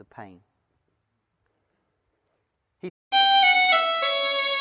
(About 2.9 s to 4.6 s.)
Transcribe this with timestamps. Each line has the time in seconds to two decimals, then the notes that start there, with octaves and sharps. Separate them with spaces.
3.13 G5
3.43 F#5
3.73 E5
4.03 C#5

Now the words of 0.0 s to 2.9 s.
pain. He